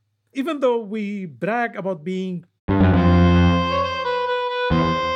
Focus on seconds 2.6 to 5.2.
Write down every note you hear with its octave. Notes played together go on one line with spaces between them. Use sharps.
G2
F#2
F2 C5
C#5
C5
B4
B4
B4
E2 C5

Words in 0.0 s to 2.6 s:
Even though we brag about being